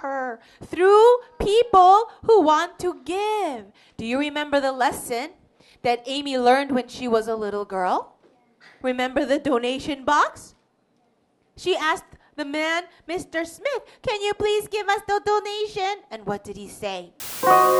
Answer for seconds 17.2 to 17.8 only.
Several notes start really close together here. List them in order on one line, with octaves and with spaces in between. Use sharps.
C5 F#4 D#5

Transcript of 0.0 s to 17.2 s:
her through people who want to give. Do you remember the lesson that Amy learned when she was a little girl? Remember the donation box? She asked the man, Mr. Smith, can you please give us the donation? And what did he say?